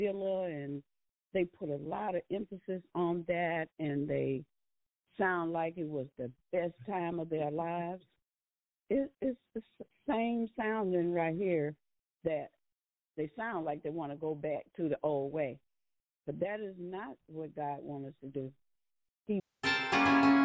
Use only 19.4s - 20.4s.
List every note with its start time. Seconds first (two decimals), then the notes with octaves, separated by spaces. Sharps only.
19.63 A4 A#4 C5 G5 A5 A#5
19.92 G3 A#3 C#4 F4 F#5 A#5
20.05 A#3 C#4 E4
20.23 C#4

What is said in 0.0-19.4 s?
dealer and they put a lot of emphasis on that and they sound like it was the best time of their lives. It, it's the same sounding right here that they sound like they want to go back to the old way. But that is not what God wants us to do. He